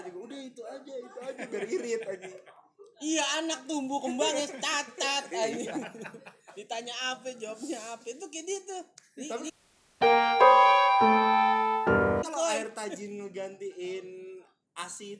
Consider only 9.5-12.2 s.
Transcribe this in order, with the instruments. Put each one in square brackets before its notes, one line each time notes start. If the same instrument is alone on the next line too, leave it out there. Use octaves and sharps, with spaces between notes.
[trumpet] A#3 [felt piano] A#4 [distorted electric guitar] G5
[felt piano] C5 [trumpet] C#5 [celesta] B5 D#6
[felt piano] A3 [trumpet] A4
[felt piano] E1 G2 F6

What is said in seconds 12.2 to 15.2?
kalau air tajin ngegantiin asi